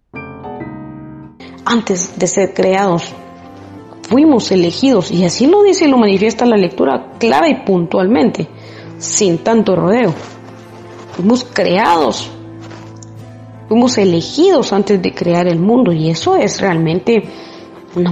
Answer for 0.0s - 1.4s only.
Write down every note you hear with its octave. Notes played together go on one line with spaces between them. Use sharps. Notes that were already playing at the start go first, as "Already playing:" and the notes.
F1 C#3 A4 D6 G6 D7
E1 G#4 D5 F#5 A5
D#1 C#2 D#4 B6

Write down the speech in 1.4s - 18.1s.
antes de ser creados. Fuimos elegidos y así lo dice y lo manifiesta la lectura clara y puntualmente, sin tanto rodeo. Fuimos creados, fuimos elegidos antes de crear el mundo y eso es realmente una